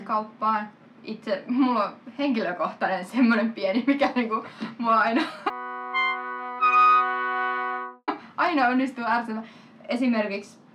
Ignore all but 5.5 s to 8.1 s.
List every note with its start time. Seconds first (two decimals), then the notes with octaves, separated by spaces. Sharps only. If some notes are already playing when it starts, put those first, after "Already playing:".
Already playing: B3 F#4
5.93 C6
6.60 B3 F#4 D#6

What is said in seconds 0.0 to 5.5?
kauppaan, itse, mulla on henkilökohtainen semmoinen pieni, mikä niinku, mua aina,